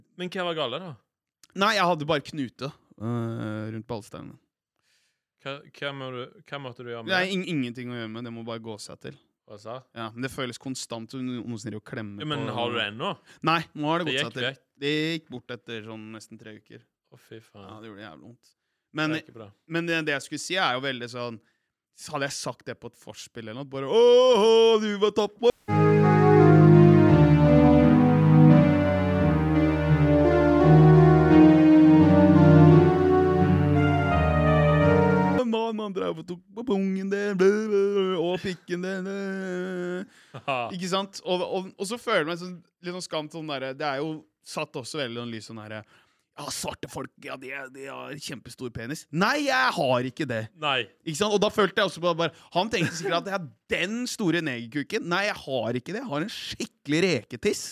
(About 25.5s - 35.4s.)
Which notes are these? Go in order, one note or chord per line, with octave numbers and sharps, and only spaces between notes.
G#2 D#3 G#4
F#4
G#2 D#3 F4
D#4
D#2 D3 D4
B3
G#2 D#3
F#2 D3 D4
D#2 D#3
D4
D#2 D3
F4
D#2 D#3 F#4
F4
F2 D#3 D#4
F#2 D#3 D4
F4
F2 D3 F#4
F#2 D3
F5
D#2 D3 D#5
D5
F#2 D3 A#4